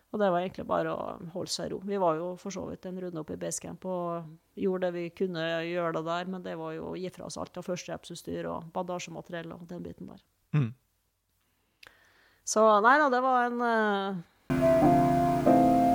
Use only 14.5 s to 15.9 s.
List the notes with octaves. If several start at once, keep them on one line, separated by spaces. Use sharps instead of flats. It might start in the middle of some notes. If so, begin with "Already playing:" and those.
Already playing: D2 C3 F3
E5
D2 C3 F3 F5 G5
C3 E3 A3 C4 D#4 F5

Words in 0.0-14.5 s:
Og det var egentlig bare å holde seg i ro. Vi var jo for så vidt en runde opp i basecamp og gjorde det vi kunne gjøre det der, men det var jo å gi fra oss alt av førstehjelpsutstyr og bandasjemateriell og den biten der. Mm. Så nei da, det var en, eh,